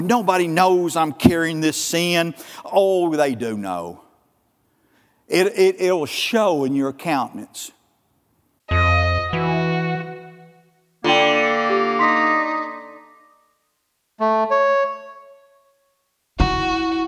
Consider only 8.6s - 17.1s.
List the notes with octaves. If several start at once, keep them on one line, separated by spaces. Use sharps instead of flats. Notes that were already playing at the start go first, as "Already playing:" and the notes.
F2 D#5
E3 F#4
D3 A#3 F4 D5 G5
G4
D#4 C6 B6
A3
C#5
E4 F#4